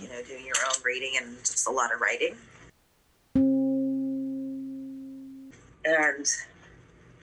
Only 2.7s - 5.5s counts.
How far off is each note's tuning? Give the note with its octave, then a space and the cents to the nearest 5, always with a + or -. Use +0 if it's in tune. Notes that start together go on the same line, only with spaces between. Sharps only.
C4 +40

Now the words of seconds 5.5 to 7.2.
and